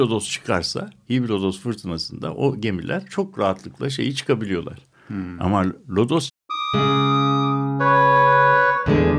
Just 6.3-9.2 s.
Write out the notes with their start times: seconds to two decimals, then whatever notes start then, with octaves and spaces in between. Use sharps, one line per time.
6.50 D6 D#6
6.74 C#3 G#3
7.80 B4 C#5
8.86 E2 D3 G#3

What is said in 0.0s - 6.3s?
lodos çıkarsa, iyi bir lodos fırtınasında o gemiler çok rahatlıkla şeyi çıkabiliyorlar. Ama lodos